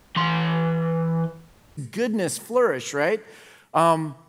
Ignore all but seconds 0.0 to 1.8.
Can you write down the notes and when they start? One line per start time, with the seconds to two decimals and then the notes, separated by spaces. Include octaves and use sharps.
0.16 E3 C6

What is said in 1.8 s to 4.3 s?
goodness flourish, right? Um,